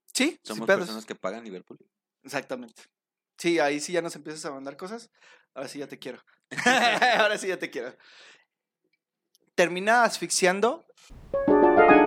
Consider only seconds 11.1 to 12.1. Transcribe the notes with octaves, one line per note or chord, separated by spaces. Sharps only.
C#5
D4 F#4 G#4 D5
F4 D5 F#5 A5
A4 D#5 F5 F#5
D4 D#4 G#4 F#5 G#5 D#6